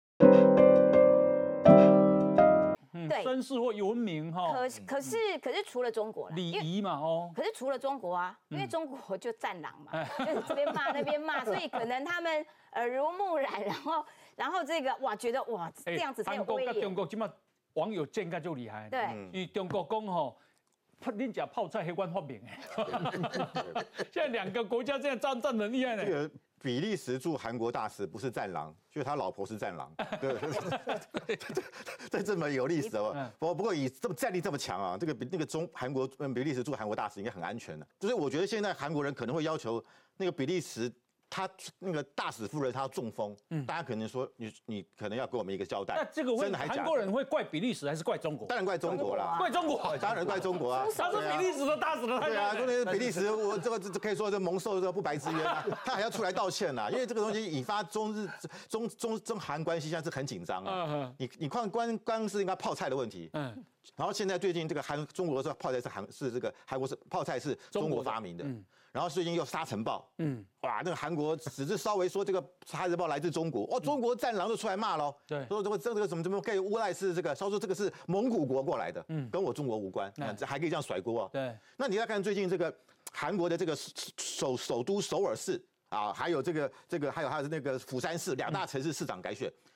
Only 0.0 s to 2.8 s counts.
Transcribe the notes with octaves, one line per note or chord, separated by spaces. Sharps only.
D#3 G3 C4 D#4 B4 C#5
C5 D5
C5 D5
D#3 G3 C4 D5 E5
D#5 F5